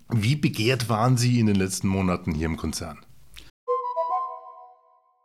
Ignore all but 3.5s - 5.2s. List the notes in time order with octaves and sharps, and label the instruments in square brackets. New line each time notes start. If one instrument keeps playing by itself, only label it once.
[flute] B4 [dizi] C6
[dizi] B5
[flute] E5 [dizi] B5
[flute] F#5 [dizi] C6